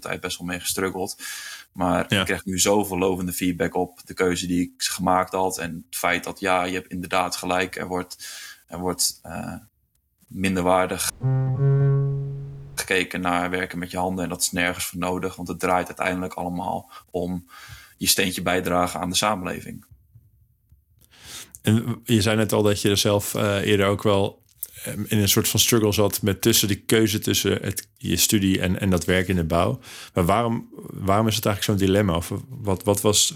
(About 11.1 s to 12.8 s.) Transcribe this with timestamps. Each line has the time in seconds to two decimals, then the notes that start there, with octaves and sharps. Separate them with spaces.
11.21 C3
11.59 C#3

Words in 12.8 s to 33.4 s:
gekeken naar werken met je handen. En dat is nergens voor nodig, want het draait uiteindelijk allemaal om je steentje bijdragen aan de samenleving. En je zei net al dat je zelf uh, eerder ook wel ehm, in een soort van struggle zat met tussen die keuze tussen het, je studie en, en dat werk in de bouw. Maar waarom, waarom is het eigenlijk zo'n dilemma? Of wat, wat was,